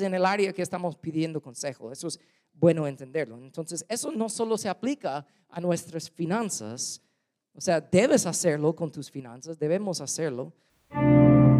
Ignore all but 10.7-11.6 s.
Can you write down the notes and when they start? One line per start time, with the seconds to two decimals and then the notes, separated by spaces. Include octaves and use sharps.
10.94 D2 C3 F3 G#3 D4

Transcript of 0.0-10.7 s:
en el área que estamos pidiendo consejo. Eso es bueno entenderlo. Entonces, eso no solo se aplica a nuestras finanzas, o sea, debes hacerlo con tus finanzas, debemos hacerlo,